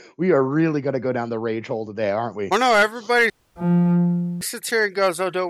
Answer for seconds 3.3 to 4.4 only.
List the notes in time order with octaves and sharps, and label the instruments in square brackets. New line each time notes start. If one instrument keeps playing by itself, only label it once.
[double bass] F3